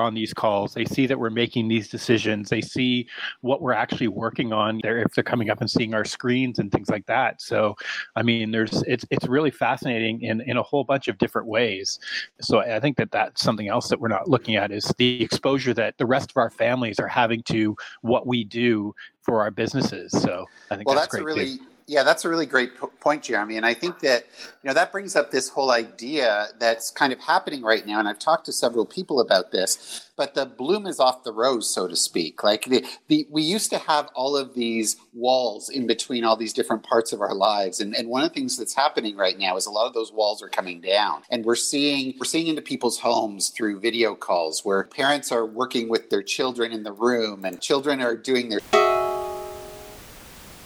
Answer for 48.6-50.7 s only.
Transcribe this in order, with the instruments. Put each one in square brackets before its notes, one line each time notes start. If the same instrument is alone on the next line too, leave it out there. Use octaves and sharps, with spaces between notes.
[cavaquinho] F#4 G#4 D#5 E5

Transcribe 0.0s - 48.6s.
on these calls, they see that we're making these decisions, they see what we're actually working on. They're, if they're coming up and seeing our screens and things like that. So, I mean, there's it's it's really fascinating in in a whole bunch of different ways. So I think that that's something else that we're not looking at is the exposure that the rest of our families are having to what we do for our businesses. So I think well, that's, that's really. Too yeah, that's a really great point, Jeremy. And I think that you know that brings up this whole idea that's kind of happening right now. And I've talked to several people about this but the bloom is off the rose, so to speak. Like the, the we used to have all of these walls in between all these different parts of our lives, and and one of the things that's happening right now is a lot of those walls are coming down, and we're seeing we're seeing into people's homes through video calls where parents are working with their children in the room, and children are doing their